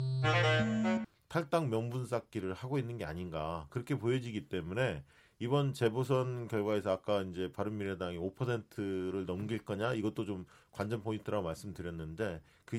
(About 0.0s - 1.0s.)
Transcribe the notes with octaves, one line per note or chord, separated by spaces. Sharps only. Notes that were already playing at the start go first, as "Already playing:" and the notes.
Already playing: C3
A#2 D#3
F3
D#3
A3
F#3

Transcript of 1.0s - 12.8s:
탈당 명분 쌓기를 하고 있는 게 아닌가 그렇게 보여지기 때문에 이번 재보선 결과에서 아까 이제 바른미래당이 5%를 넘길 거냐 이것도 좀 관전 포인트라고 말씀드렸는데 그